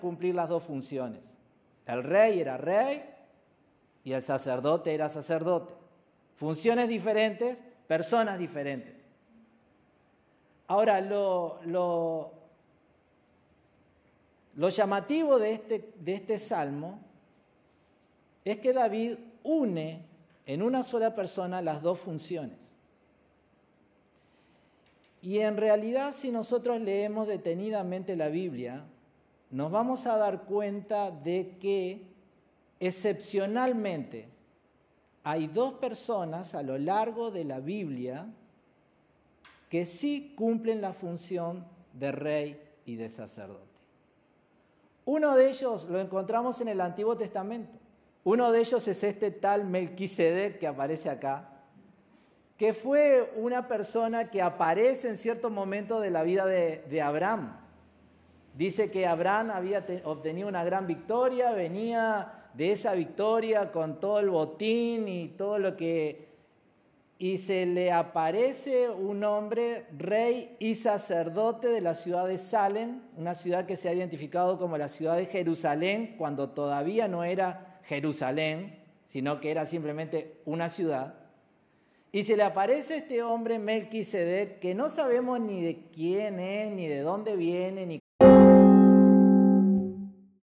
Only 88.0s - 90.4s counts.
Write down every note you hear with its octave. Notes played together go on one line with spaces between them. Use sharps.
G3 C4 F#4 G#4